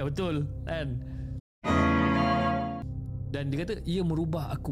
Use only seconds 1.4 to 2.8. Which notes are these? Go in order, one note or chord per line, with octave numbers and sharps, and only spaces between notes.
E2 C#3 F3 A3 C#4 D#5
F5